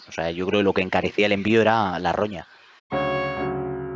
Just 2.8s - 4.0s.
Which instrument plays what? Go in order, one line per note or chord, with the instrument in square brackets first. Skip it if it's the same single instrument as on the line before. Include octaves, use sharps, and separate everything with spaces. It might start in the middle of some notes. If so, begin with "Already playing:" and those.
[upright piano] D2 C#3 F#3 [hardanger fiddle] C#5
[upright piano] D2 C#3 F#3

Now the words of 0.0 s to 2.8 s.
O sea, yo creo que lo que encarecía el envío era la roña.